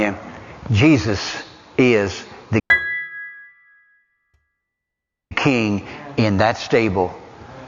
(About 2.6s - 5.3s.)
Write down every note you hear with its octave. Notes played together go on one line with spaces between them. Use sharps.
G#6 B6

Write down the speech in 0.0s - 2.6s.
you, Jesus is the